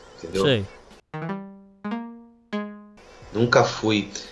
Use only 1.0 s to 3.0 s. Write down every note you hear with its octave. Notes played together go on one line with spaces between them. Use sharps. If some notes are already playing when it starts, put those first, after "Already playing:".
D#3
E3
G3
G#3
A#3
G#3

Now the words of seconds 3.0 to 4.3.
Nunca fui.